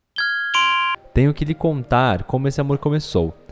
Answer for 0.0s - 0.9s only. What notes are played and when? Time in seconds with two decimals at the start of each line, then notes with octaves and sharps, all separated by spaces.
0.16 F6 G#6 G7
0.54 C6 D7 F7 G7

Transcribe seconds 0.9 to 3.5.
Tenho que lhe contar como esse amor começou,